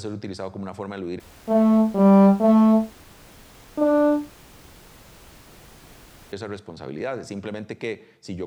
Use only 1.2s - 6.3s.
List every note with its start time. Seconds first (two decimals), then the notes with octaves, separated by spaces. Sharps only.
1.48 A3
1.94 G3
2.40 A3
3.78 D4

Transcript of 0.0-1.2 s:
ser utilizado como una forma de eludir